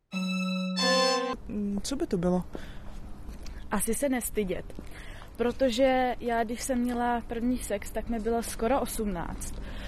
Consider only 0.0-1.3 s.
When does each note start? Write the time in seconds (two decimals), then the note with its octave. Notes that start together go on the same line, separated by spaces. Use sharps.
0.13 F#3 E6
0.77 B3 C4 C5 A5